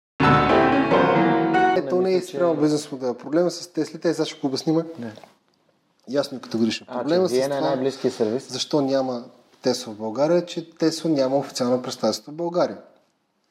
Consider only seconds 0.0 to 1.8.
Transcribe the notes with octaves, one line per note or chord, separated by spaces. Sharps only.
D2 G#2 B2 F#4 A5 E6
A3 C4 E4 G4 G#5
C#4
F#3 B3 F4 C5
E3 F#3 A#3
F#4 F#5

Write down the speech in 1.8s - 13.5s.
Не, то не е мисля, че- спрямо бизнес модел. Проблема с Теслите е, сега ще го обясним. Не. Ясно и категорично. А, Проблема че вие с на това, най-близкия сервис. защо няма Тесла в България, е, че Тесла няма официално представителство в България.